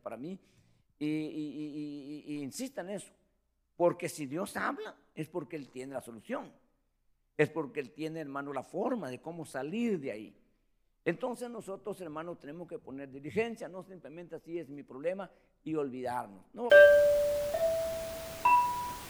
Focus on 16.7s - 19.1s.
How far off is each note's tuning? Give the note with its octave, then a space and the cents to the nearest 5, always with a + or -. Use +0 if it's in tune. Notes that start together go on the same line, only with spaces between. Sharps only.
D5 -10
E5 -10
B5 -15